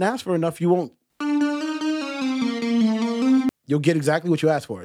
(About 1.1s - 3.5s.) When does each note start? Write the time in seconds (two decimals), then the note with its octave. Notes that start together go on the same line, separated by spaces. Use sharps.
1.20 D4
1.41 D4
1.61 D#4
1.81 D#4
2.01 C#4
2.21 C4
2.41 A#3
2.62 A#3
2.81 A3
3.02 A#3
3.22 C4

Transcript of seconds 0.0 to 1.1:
ask for enough you won't